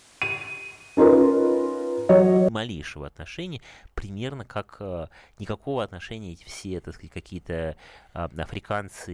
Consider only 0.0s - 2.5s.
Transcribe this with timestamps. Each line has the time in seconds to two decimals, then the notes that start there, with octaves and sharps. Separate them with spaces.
0.22 D#7
0.97 C#4 D#4 F4 A#4 B4
2.09 F#3 C#5 D#5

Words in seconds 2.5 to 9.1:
малейшего отношения, примерно как э, никакого отношения эти все, так сказать, какие-то э, африканцы